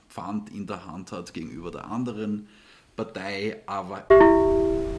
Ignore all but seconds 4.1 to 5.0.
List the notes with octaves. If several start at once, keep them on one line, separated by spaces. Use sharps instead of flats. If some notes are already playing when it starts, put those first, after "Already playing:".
Already playing: G4 E5
E4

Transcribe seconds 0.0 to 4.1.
Pfand in der Hand hat gegenüber der anderen Partei, aber